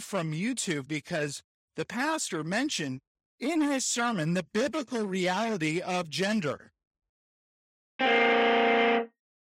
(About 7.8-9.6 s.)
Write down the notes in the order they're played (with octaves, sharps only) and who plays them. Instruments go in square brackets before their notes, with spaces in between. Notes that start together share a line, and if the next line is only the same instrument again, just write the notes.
[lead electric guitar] A#3 C4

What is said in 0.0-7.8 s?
from YouTube because the pastor mentioned in his sermon the biblical reality of gender.